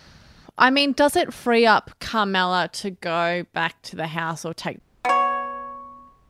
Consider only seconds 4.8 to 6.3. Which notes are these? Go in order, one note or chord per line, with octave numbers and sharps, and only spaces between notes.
B3 C#5